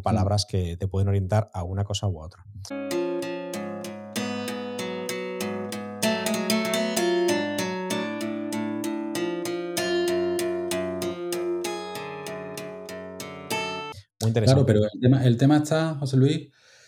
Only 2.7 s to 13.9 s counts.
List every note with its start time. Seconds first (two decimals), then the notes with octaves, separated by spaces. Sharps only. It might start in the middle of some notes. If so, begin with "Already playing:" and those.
Already playing: G#2 C#4
2.91 F3
3.22 F3
3.54 G#2
3.84 G#2
4.16 G#2 B3
4.48 G#2
4.79 F#3
5.09 F#3
5.41 G#2
5.72 G#2
6.03 F#3 A3
6.26 G#3
6.34 F#3
6.50 A3
6.65 F#3
6.74 B3
6.96 F#3 F4
7.28 G#2 D4
7.59 F#3
7.90 A2 D4
8.21 A2
8.52 A2
8.84 A2
9.15 F3
9.45 F3
9.77 F#2 F4
10.08 F#2
10.39 F#2
10.71 F#2
11.02 F3
11.32 F#2
11.64 F#2 G#4
11.95 D3
12.26 F#2
12.57 F#2
12.89 F#2
13.20 D3
13.50 F#2 A4